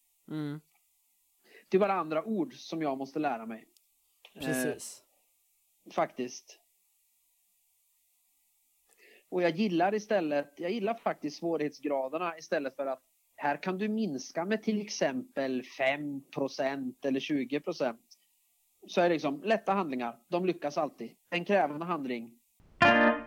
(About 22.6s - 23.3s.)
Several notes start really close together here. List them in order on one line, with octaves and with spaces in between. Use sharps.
F4 D4 A#3 D#4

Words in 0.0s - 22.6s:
Mm. Det är bara andra ord som jag måste lära mig. Precis. Eh, faktiskt. Och jag gillar istället, jag gillar faktiskt svårighetsgraderna istället för att här kan du minska med till exempel 5% eller 20% Så är det liksom lätta handlingar, de lyckas alltid. En krävande handling,